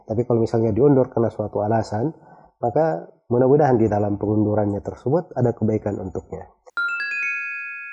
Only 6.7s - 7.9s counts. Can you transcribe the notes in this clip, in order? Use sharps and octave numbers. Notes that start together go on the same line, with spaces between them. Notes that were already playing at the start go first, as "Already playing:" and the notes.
F6
E7
G#6
D#7
C#7